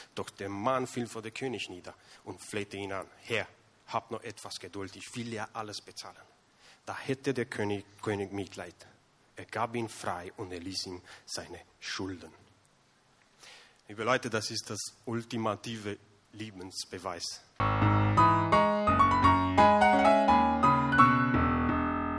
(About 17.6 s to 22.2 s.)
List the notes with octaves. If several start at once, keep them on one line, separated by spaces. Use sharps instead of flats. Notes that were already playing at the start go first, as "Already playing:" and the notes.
Already playing: G#1 C#6 E6
G#2
E3 B5 D#6
G#3 A#5 C#6
F#1 D#6
C#6
B5
F#2 A#5 C#6
G#3 G#5 B5
F#5 A#5
C#4
F#5
E5 G#5
D#2 G#5 B5
C#3 B5 D#6
F#6
B2 C#6 E6
E1
E1